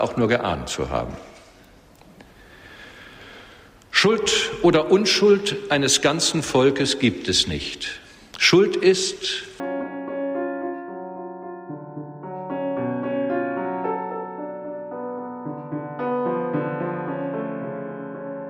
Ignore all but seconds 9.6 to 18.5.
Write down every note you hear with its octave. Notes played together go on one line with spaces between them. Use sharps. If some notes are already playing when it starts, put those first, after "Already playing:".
Already playing: F#3 C#4 F4
C#4
C#4
F4
F4
F#3
F4
F4
D3
D3
F#3
C#4
B2
C#4
F4
F#3
A4
A4
D4
D4
B3
B3
D3
D3
B3
F3
D3
F3
C#4
A3
C#3
C#4
C#4